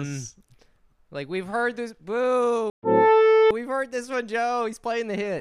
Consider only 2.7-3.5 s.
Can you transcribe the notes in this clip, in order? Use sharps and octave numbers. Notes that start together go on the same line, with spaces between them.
A2 F#3 C4 A4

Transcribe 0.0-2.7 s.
was. like we've heard this, boo!